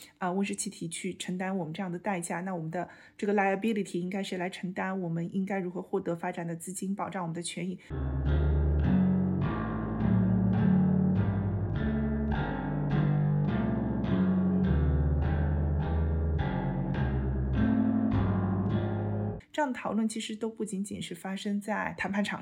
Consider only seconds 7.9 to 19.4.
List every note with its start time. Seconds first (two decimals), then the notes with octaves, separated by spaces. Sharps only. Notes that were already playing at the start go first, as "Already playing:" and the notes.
Already playing: C#2 C3 D#3
8.25 D2 C#3 F3
8.83 F#2 C#3 F#3 B3
9.41 A1 G2 D#3
10.00 A#1 A2 F#3 A#3
10.57 F#2 D3 F#3 A3
11.15 A1 G2 D#3 G3
11.73 C#2 C#3 F#3 A3
12.31 G1 F2 D3
12.90 G1 G2 D3 G3
13.47 C2 A#2 F3 A3
14.05 F#2 C#3 F3
14.63 D2 C3 E3
15.21 F1 D#2 D3 G3
15.79 D#2 C#3 E3
16.38 F#1 F2 C3
16.95 C2 B2 G#3
17.53 G#2 F3 A3 C4
18.11 A1 G2 D#3 F#3
18.69 G#1 G#2 F3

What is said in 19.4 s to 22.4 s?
这样的讨论其实都不仅仅是发生在谈判场。